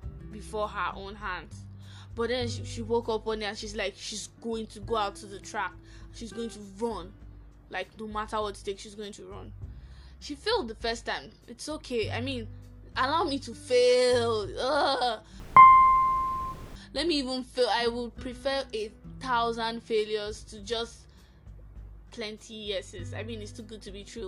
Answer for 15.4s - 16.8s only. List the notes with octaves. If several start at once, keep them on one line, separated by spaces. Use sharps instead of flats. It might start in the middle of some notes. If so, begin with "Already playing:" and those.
C6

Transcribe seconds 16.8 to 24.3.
Let me even fail. I would prefer a thousand failures to just plenty yeses. I mean, it's too good to be true.